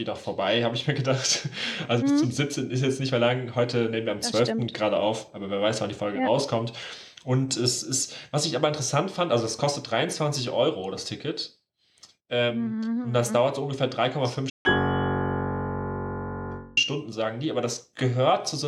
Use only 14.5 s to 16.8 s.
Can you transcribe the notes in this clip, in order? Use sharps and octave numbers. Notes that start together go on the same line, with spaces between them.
F#1 F#4 G#6 F#7